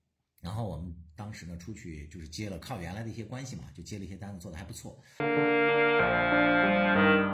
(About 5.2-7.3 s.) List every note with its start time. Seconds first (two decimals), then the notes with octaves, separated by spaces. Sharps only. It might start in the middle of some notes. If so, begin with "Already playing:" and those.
Already playing: D3 A#3
5.37 D3
5.69 D4
5.99 A#1 F3
6.32 D4
6.63 G3
6.95 G2 D#3